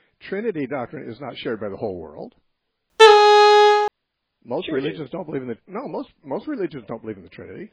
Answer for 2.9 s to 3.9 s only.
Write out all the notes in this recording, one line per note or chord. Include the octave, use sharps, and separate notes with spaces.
A4
G#4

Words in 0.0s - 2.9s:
Trinity doctrine is not shared by the whole world.